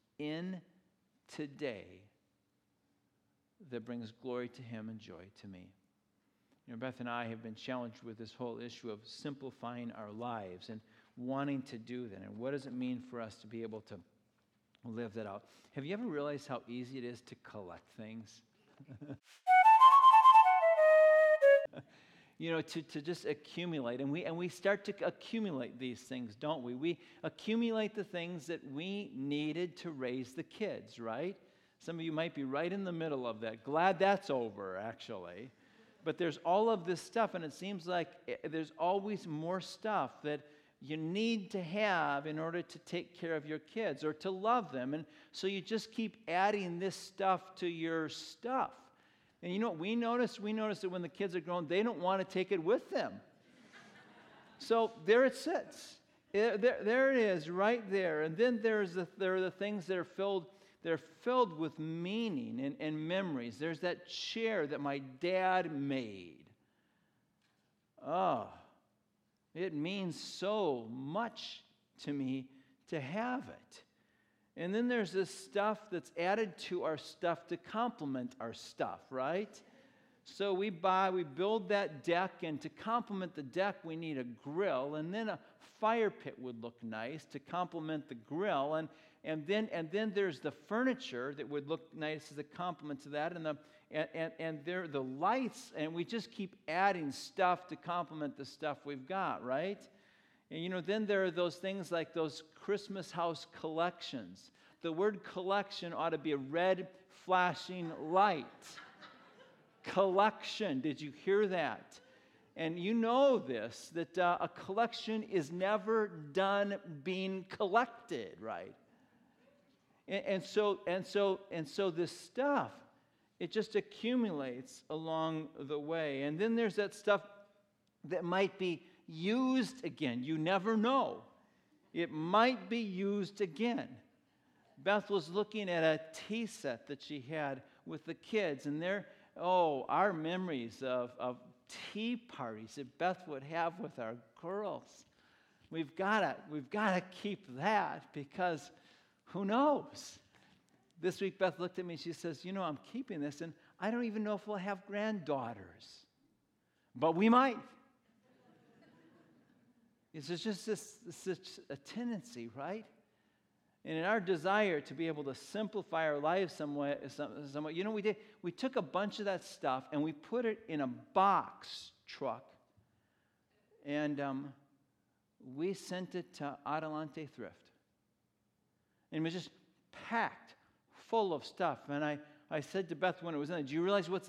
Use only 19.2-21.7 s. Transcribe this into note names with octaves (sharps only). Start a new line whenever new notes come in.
F#5
A5
C6
C#6
C6
A5
C6
A5
F#5
E5
D#5
C#5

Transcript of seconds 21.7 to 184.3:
you know, to, to just accumulate. And we, and we start to accumulate these things, don't we? We accumulate the things that we needed to raise the kids, right? Some of you might be right in the middle of that. Glad that's over, actually. But there's all of this stuff, and it seems like eh, there's always more stuff that you need to have in order to take care of your kids or to love them. And so you just keep adding this stuff to your stuff. And you know what we notice? We notice that when the kids are grown, they don't want to take it with them. so there it sits. There, there it is, right there. And then there's the, there are the things that are filled they're filled with meaning and, and memories. There's that chair that my dad made. Oh, it means so much to me to have it. And then there's this stuff that's added to our stuff to complement our stuff, right? So we buy, we build that deck, and to complement the deck, we need a grill, and then a fire pit would look nice to complement the grill, and, and, then, and then there's the furniture that would look nice as a complement to that, and, the, and, and, and there the lights, and we just keep adding stuff to complement the stuff we've got, right? And you know, then there are those things like those Christmas house collections. The word collection ought to be a red flashing light collection. Did you hear that? And you know this that uh, a collection is never done being collected, right? And, and, so, and, so, and so, this stuff it just accumulates along the way. And then there's that stuff that might be used again. You never know. It might be used again. Beth was looking at a tea set that she had with the kids, and there, oh, our memories of, of tea parties that Beth would have with our girls. We've got to we've to keep that because who knows? This week, Beth looked at me. She says, You know, I'm keeping this, and I don't even know if we'll have granddaughters, but we might. It's just this, a tendency, right? And in our desire to be able to simplify our lives somewhat, somewhat, you know, we did. We took a bunch of that stuff and we put it in a box truck, and um, we sent it to Adelante Thrift. And it was just packed full of stuff. And I, I said to Beth when it was in there, Do you realize what's